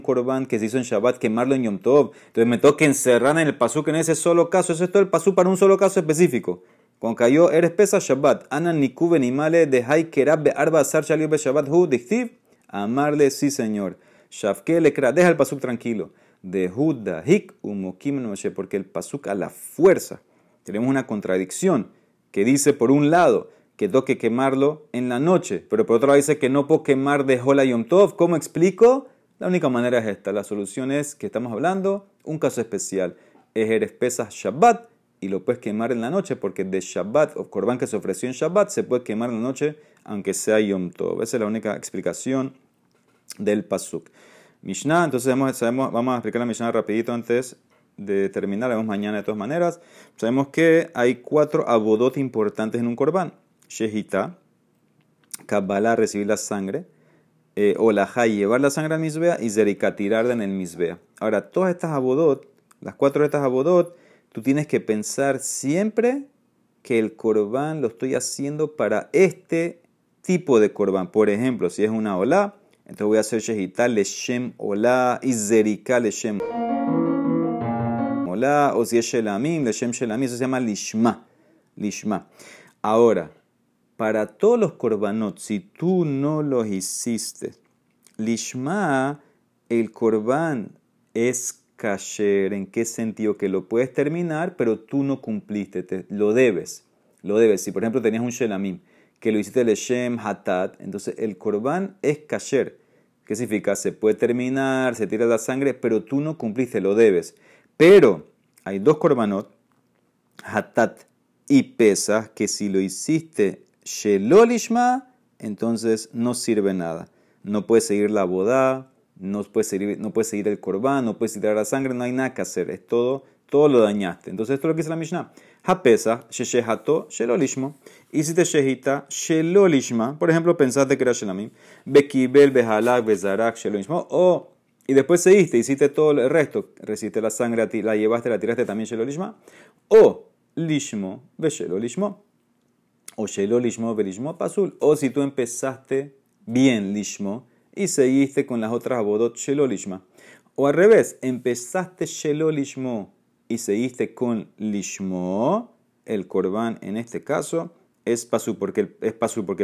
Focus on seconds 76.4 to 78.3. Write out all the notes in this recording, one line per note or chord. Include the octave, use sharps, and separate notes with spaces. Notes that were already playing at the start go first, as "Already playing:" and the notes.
Already playing: A#4
A#3
C#4
E3
C#4
E3
A#3
A#2
A#2
C#4